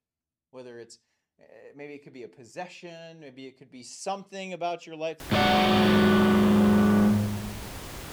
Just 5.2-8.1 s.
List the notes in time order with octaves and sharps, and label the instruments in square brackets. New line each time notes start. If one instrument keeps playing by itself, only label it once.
[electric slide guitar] G#2 F#3 E4 D5 F#5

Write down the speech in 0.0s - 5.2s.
Whether it's eh, maybe it could be a possession, maybe it could be something about your life